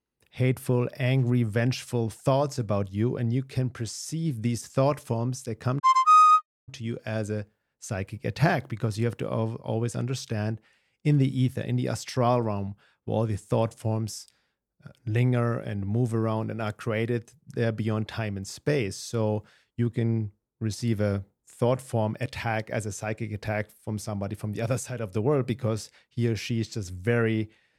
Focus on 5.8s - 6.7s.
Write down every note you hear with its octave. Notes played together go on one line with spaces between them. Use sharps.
C6
C6
D#6